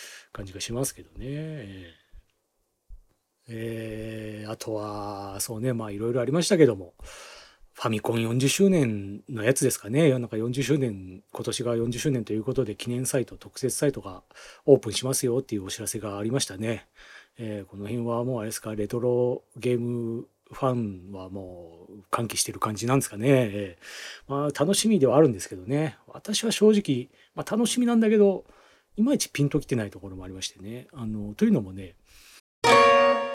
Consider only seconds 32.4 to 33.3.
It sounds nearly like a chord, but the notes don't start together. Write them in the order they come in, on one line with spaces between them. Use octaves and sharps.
A#4 B3 A#3 C#5